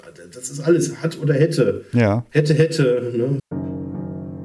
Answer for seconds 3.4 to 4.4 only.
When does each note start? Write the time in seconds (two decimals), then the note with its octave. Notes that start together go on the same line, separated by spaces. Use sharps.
3.51 F#1 F#2 D#3 A#4
3.94 F#1 F#2 D#3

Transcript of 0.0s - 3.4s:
das ist alles, hat oder hätte. Ja. Hätte, hätte, ne?